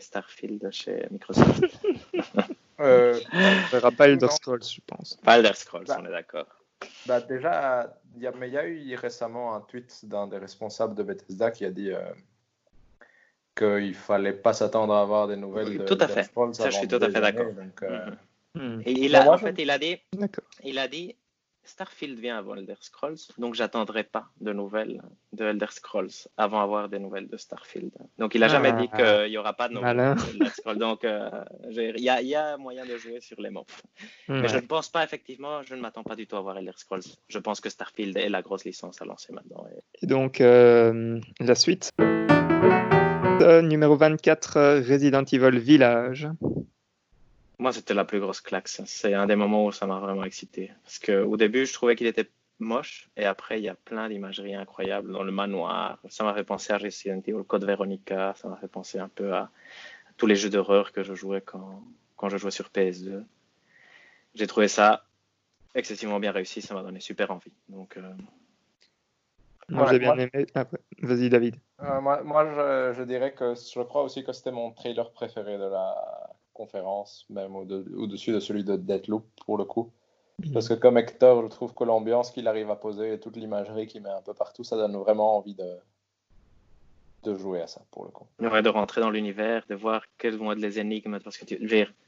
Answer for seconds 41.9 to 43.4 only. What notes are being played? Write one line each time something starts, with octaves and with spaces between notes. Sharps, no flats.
E3 A3
E2 D4
E4
B2 F#3 A3
F#4
E2 G4
B2 F#3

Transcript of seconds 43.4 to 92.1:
euh, numéro 24, Resident Evil Village. Moi, c'était la plus grosse claque. C'est un des moments où ça m'a vraiment excité. Parce qu'au début, je trouvais qu'il était moche. Et après, il y a plein d'imageries incroyables dans le manoir. Ça m'a fait penser à Resident Evil Code Veronica. Ça m'a fait penser un peu à, tous les jeux d'horreur que je jouais quand, quand je jouais sur PS2. J'ai trouvé ça excessivement bien réussi. Ça m'a donné super envie. Donc, euh, Moi, j'ai bien aimé. Ah, vas-y, David. Euh, moi, moi je, je, dirais que je crois aussi que c'était mon trailer préféré de la conférence, même au-dessus de celui de Deathloop pour le coup. Parce que comme Hector, je trouve que l'ambiance qu'il arrive à poser et toute l'imagerie qu'il met un peu partout, ça donne vraiment envie de, de jouer à ça pour le coup. Ouais, de rentrer dans l'univers, de voir quelles vont être les énigmes, parce que tu